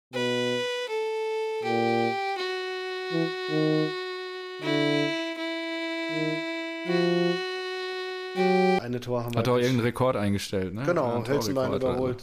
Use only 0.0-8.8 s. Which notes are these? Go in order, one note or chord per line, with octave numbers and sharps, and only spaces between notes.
B2 B4
A4
A#2 G4
F#4
E3
D#3
D3 E4
E4
D#3
F3 F#4
F#3 G4